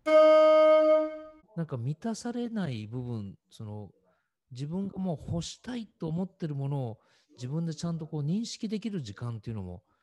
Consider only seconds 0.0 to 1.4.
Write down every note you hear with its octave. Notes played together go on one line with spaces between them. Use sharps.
D#4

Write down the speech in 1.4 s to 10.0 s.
なんか満たされない部分、その自分がもう欲したいと思ってるものを自分でちゃんとこう認識できる時間っていうのも